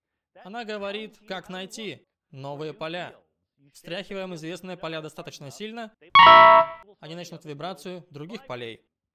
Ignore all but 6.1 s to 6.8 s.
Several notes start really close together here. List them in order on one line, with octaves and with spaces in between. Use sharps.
C#6 A#5 B5 E5